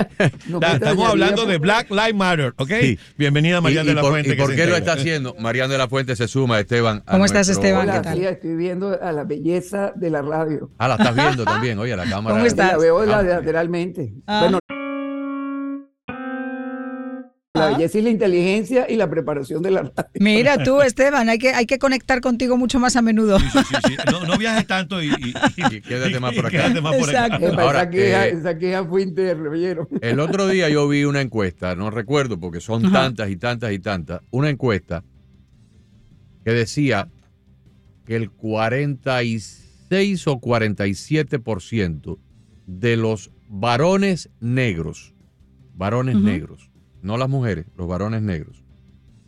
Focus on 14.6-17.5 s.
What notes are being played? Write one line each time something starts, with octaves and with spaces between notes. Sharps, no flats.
C#4 C#5 D5
B3 C4